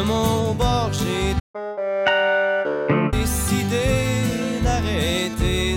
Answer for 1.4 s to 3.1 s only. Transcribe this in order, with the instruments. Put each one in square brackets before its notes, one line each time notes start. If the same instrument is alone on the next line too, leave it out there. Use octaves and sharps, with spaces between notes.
[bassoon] G#3
G3
[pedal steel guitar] F#5 A#5
[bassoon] D2
[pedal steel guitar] D3 F3 A3